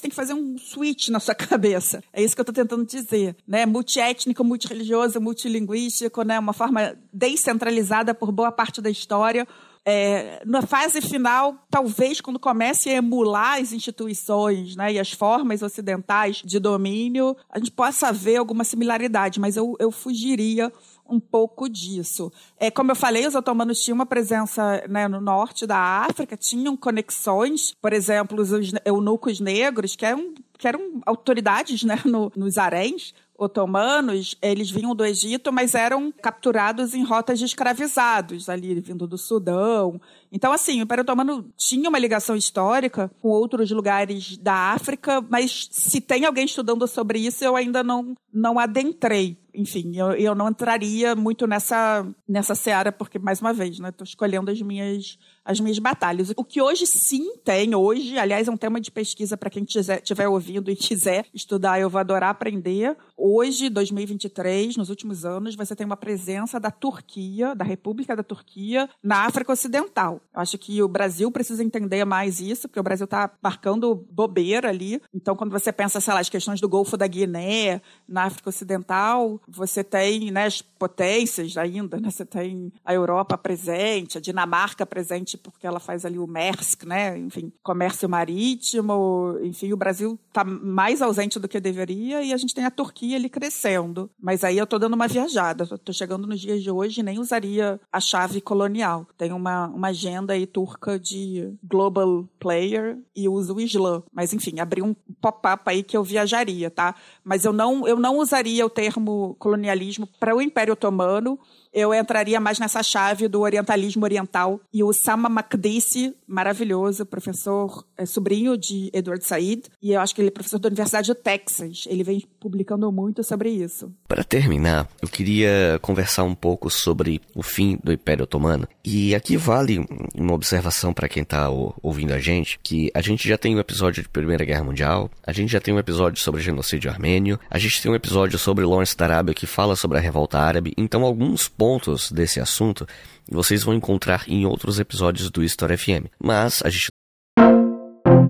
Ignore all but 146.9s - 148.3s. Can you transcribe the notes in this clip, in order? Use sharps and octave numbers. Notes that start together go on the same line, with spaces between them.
A#3 F4 C5 E5
C3 F3 C4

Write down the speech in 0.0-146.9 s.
tem que fazer um switch na sua cabeça, é isso que eu estou tentando dizer, né, multiétnico, multireligioso, multilinguístico, né, uma forma descentralizada por boa parte da história, é, na fase final, talvez quando comece a emular as instituições né, e as formas ocidentais de domínio, a gente possa ver alguma similaridade, mas eu, eu fugiria um pouco disso. É, como eu falei, os otomanos tinham uma presença né, no norte da África, tinham conexões, por exemplo, os eunucos negros, que eram, que eram autoridades né, no, nos haréns, otomanos, eles vinham do Egito, mas eram capturados em rotas de escravizados, ali vindo do Sudão. Então, assim, o Império Otomano tinha uma ligação histórica com outros lugares da África, mas se tem alguém estudando sobre isso, eu ainda não, não adentrei enfim, eu, eu não entraria muito nessa, nessa seara, porque, mais uma vez, né, estou escolhendo as minhas as minhas batalhas. O que hoje sim tem, hoje, aliás, é um tema de pesquisa para quem estiver ouvindo e quiser estudar, eu vou adorar aprender. Hoje, 2023, nos últimos anos, você tem uma presença da Turquia, da República da Turquia, na África Ocidental. Eu acho que o Brasil precisa entender mais isso, porque o Brasil está marcando bobeira ali. Então, quando você pensa, sei lá, as questões do Golfo da Guiné, na África Ocidental, você tem né, as potências ainda, né? Você tem a Europa presente, a Dinamarca presente porque ela faz ali o Maersk, né? Enfim, comércio marítimo, enfim, o Brasil está mais ausente do que deveria e a gente tem a Turquia ali crescendo. Mas aí eu estou dando uma viajada, estou chegando nos dias de hoje nem usaria a chave colonial. Tem uma, uma agenda aí turca de global player e uso o Islã. Mas enfim, abri um pop-up aí que eu viajaria, tá? Mas eu não, eu não usaria o termo colonialismo para o Império Otomano eu entraria mais nessa chave do orientalismo oriental. E o Sama Makdisi, maravilhoso, professor, é, sobrinho de Edward Said, e eu acho que ele é professor da Universidade do Texas. Ele vem publicando muito sobre isso. Para terminar, eu queria conversar um pouco sobre o fim do Império Otomano. E aqui vale uma observação para quem está ouvindo a gente, que a gente já tem um episódio de Primeira Guerra Mundial, a gente já tem um episódio sobre genocídio armênio, a gente tem um episódio sobre Lawrence da Arábia que fala sobre a revolta árabe, então alguns pontos desse assunto vocês vão encontrar em outros episódios do História FM. Mas a gente